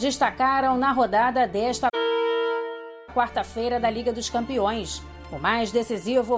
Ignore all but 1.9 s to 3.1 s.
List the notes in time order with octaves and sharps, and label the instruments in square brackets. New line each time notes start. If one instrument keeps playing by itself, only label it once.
[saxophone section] E4 A#4